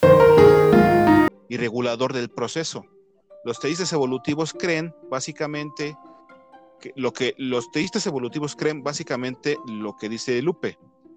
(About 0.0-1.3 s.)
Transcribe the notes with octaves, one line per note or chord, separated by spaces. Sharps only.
D#3 C5
A#4
D#3 G#4
G#2 F4
D#4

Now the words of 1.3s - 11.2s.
y regulador del proceso. Los teístas evolutivos creen básicamente lo que los teístas evolutivos creen básicamente lo que dice Lupe,